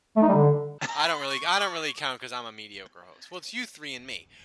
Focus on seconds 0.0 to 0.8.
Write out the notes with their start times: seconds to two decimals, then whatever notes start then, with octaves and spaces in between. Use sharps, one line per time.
0.16 A3
0.22 D#4
0.28 G3
0.35 D3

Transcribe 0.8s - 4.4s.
I don't really, I don't really count because I'm a mediocre host. Well, it's you three and me.